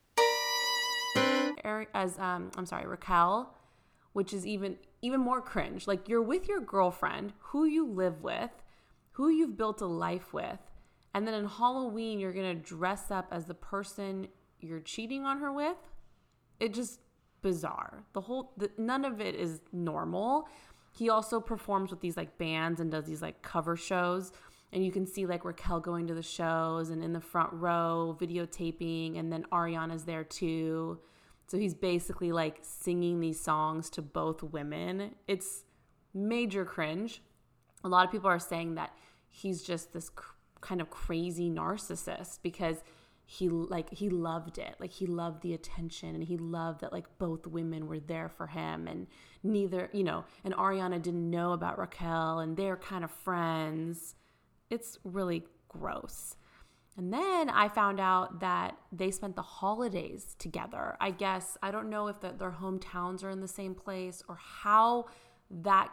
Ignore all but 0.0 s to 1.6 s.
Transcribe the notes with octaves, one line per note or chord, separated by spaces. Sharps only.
A#4 D5 A#5 B5
C4 D4 B4